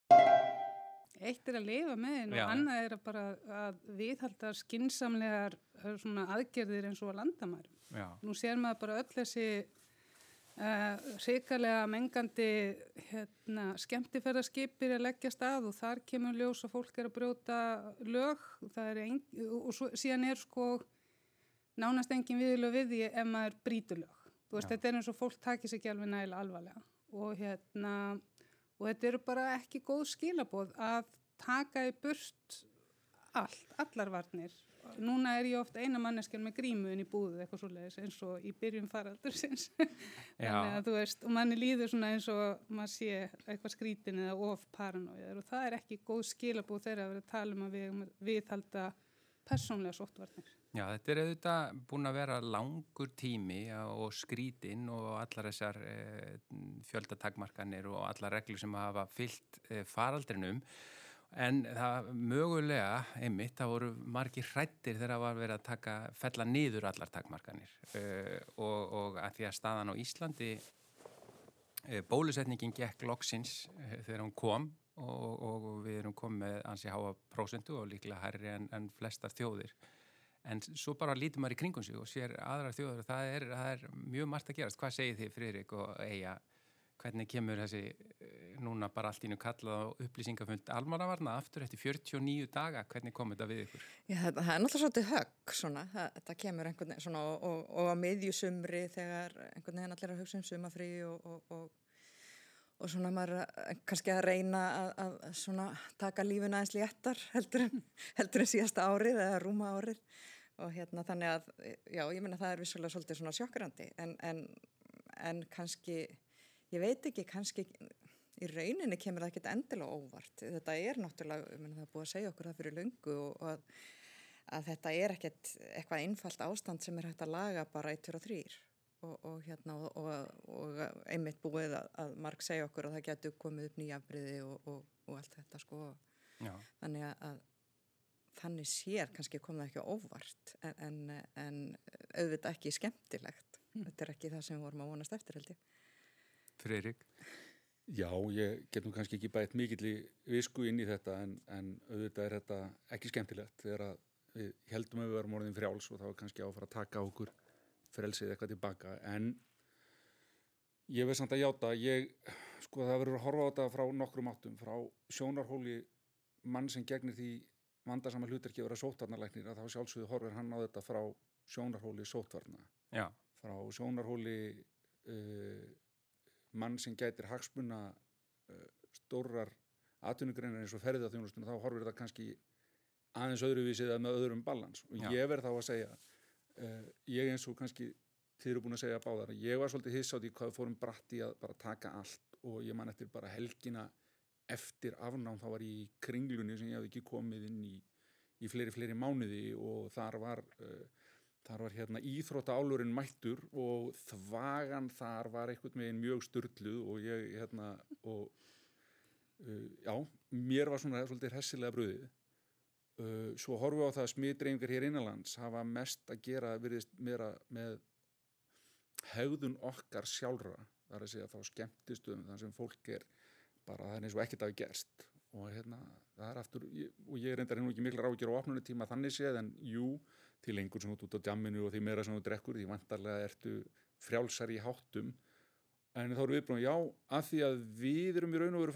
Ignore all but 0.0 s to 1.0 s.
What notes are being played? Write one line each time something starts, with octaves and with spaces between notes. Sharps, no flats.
F5
E5
G5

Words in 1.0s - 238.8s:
Eitt er að lifa með henn og annað er að bara að viðhalda skinsamlegar aðgerðir eins og að landamærum. Já. Nú sér maður bara öll þessi uh, hrikalega mengandi hérna, skemmtifærðarskipir að leggja stað og þar kemur ljós og fólk er að brjóta lög ein, og svo, síðan er sko nánast engin viðlög við því ef maður brítur lög. Þú veist, þetta er eins og fólk takir sér ekki alveg nægilega alvarlega og hérna og þetta eru bara ekki góð skilaboð að taka í burt allt, allar varnir. Núna er ég ofta eina manneskjan með grímuðin í búðu eitthvað svo leiðis eins og í byrjun faraldur sinns. Og manni líður svona eins og maður sé eitthvað skrítin eða of paranoiðar og það er ekki góð skilaboð þegar að vera að tala um að við, við halda persónlega sóttvarnir. Já, þetta er auðvitað búin að vera langur tími og skrítinn og allar þessar e, fjöldatagmarkanir og allar reglur sem hafa fyllt e, faraldrinum. En það mögulega, einmitt, það voru margi hrættir þegar það var verið að taka, fella niður allar takmarkanir. E, og, og að því að staðan á Íslandi bólusetningin gekk loksins þegar hún kom og, og við erum komið ansi háa prósendu og líklega hærri en, en flestar þjóðir en svo bara lítur maður í kringum sig og sér aðra þjóður og það er, það er mjög margt að gerast. Hvað segir þið Friðrik og Eija? Hvernig kemur þessi eh, núna bara allt ínu kallað á upplýsingafund almannavarna aftur eftir 49 daga? Hvernig kom þetta við ykkur? Já, það, það er náttúrulega svolítið högg svona. Það, það kemur einhvern veginn svona og, og, og á miðjusumri þegar einhvern veginn allir að hugsa um sumafrí og, og og svona maður kannski að reyna að, að taka lífuna eins léttar heldur en, heldur en síðasta árið eða rúma árið og hérna þannig að, já, ég menna það er vissulega svolítið svona sjokkrandi en, en, en kannski, ég veit ekki, kannski í rauninni kemur það ekkit endilega óvart. Þetta er náttúrulega, ég menna það er búið að segja okkur það fyrir lungu og að, að þetta er ekkit eitthvað einfalt ástand sem er hægt að laga bara eitt fyrir og þrýr og, og hérna og, og einmitt búið að, að marg segja okkur að það getur komið upp nýjafbriði og allt þetta sko. Já. Þannig að þannig sér kannski kom það ekki óvart en, en, en auðvitað ekki skemmtilegt. Mm. Þetta er ekki það sem við vorum að vonast eftir held ég. Freyrík? Já, ég get nú kannski ekki bætt mikill í visku inn í þetta en, en auðvitað er þetta ekki skemmtilegt þegar við heldum að við verum orðin frjáls og þá er kannski áfara að taka okkur frelsið eitthvað tilbaka en ég veist samt að játa ég, sko það verður að horfa á þetta frá nokkrum áttum, frá sjónarhóli mann sem gegnir því vandarsama hlutarki að vera sótvarnarleiknir að þá sjálfsögðu horfir hann á þetta frá sjónarhóli sótvarna Já. frá sjónarhóli uh, mann sem gætir hagsmunna uh, stórrar atvinnugreinar eins og ferðarþjónustuna þá horfir þetta kannski aðeins öðruvísið eða með öðrum balans og Já. ég verð þá að segja uh, ég eins og kannski þið eru búin að segja báðar ég var svolítið hiss á því hvað fórum bratti að bara taka allt og ég man eftir bara helgina eftir afnám þá var ég í kringlunni sem ég hafði ekki komið inn í í fleiri, fleiri mánuði og þar var uh, þar var hérna íþrótta álurinn mættur og þvagan þar var einhvern veginn mjög styrluð og ég hérna og uh, já, mér var svona svolítið hessilega bröðið svo horfum við á það að smitreifingar hér innanlands hafa mest að gera virðist meira með hegðun okkar sjálfra. Þar að segja frá skemmtistöðum þar sem fólk er bara það er eins og ekkert að gerst. Og hérna það er aftur og ég reyndar hérna ekki mikla ráðgjör á opnunutíma þannig séð en jú því lengur sem ert út á djamminu og því meira sem þú drekkur því vantarlega ertu frjálsar í háttum en þá erum við brúin já að því að við erum í raun og veru